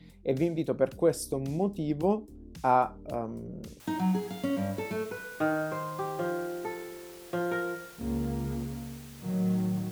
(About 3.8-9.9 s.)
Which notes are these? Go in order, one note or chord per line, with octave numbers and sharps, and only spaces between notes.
D#4
F#3
G#4
F5
C#4
G2
A4
A3
B4
D#3
C5
G4
F3
A4
F3
A#4
C#2 A#3
A2 D#3 F#3